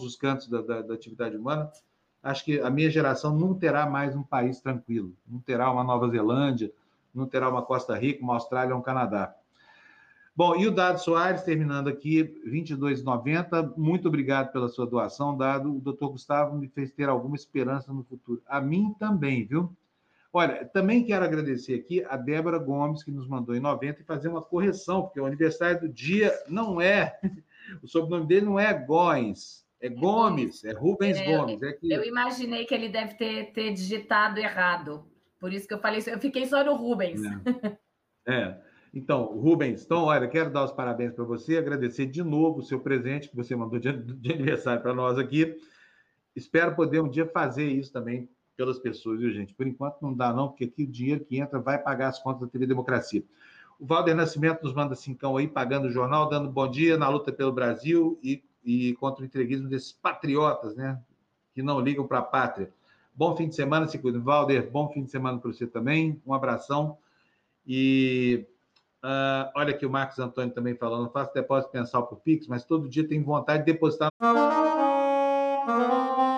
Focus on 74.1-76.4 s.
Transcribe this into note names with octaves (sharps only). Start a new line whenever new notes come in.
A#3
D4
D#4
D#4
C#4
A#3
B3
C4
C4